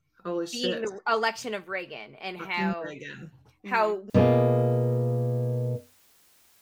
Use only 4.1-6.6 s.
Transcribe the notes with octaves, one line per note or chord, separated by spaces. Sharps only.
B2 A#3 F4 G#4 F5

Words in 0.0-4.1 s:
holy being shit the election of Reagan and Fucking how Reagan. how mm-hmm.